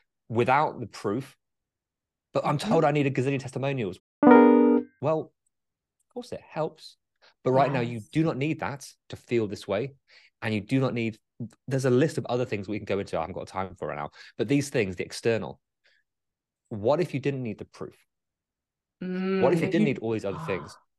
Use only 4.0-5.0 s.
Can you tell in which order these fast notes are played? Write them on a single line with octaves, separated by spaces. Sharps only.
D4 B3 A#4 G#4